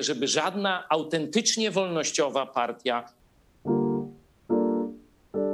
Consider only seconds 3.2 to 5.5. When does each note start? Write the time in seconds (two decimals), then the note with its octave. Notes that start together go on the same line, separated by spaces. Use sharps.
3.65 D3 G3 A#3 F4
4.49 G3 A#3 D4 F4 A4
5.34 G3 D4 A4